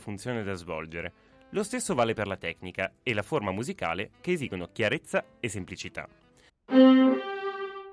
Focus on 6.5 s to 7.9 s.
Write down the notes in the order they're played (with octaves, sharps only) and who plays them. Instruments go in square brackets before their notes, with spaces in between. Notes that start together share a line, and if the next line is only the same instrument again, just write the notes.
[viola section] C4
G4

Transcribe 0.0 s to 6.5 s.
funzione da svolgere. Lo stesso vale per la tecnica e la forma musicale che esigono chiarezza e semplicità.